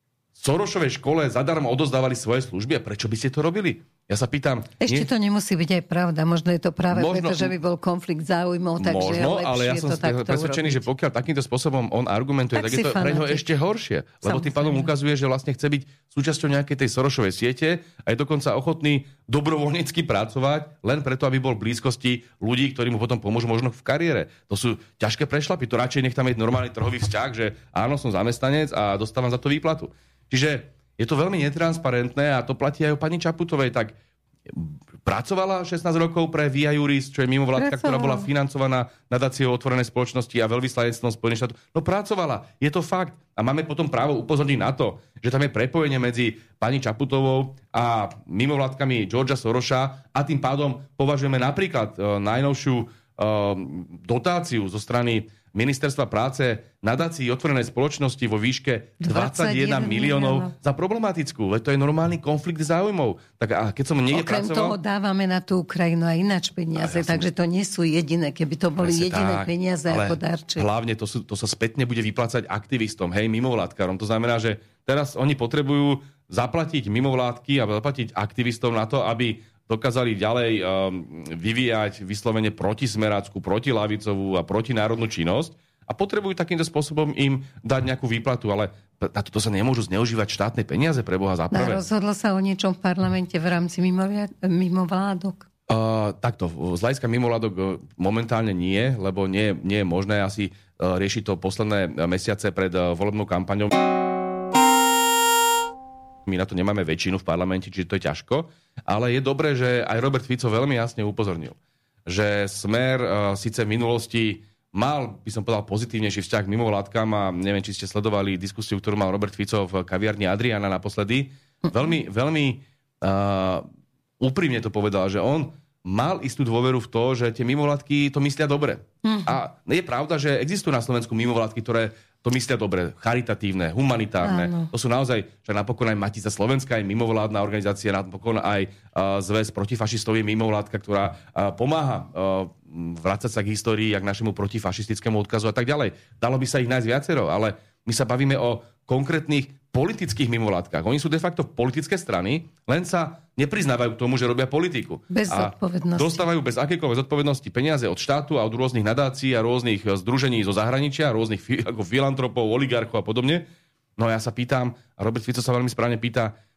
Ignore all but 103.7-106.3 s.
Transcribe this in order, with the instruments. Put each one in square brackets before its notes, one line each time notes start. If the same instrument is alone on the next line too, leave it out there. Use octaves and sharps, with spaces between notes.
[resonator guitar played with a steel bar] F#3 C4 D#5
[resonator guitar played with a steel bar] C4 [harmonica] A#4